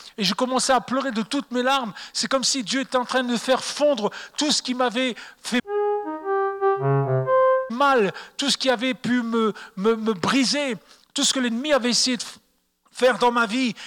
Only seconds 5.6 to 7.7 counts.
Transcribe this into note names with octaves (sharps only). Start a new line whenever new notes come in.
G#4
D#4
G4
G4
C#3
C3
C5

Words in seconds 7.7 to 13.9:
mal, tout ce qui avait pu me, me, me briser, tout ce que l'ennemi avait essayé de faire dans ma vie.